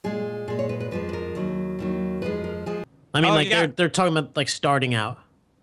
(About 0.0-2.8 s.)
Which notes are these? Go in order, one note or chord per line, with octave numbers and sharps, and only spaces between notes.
A#2 G#3 G#4
A#2 G#3 G#4
C#5
B4
B4
F2 F3 G#3 B4
B4
A#4
D#2 D#3 F#3
D#2 D#3 F#3
F2 F3 G#3 B4
A#4
F3 G#3 G#4